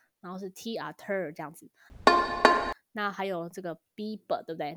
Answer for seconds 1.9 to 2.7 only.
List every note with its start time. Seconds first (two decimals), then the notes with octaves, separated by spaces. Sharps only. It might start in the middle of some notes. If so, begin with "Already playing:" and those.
2.07 F4
2.45 F4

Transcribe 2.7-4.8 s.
那还有这个 Bieber 对不对？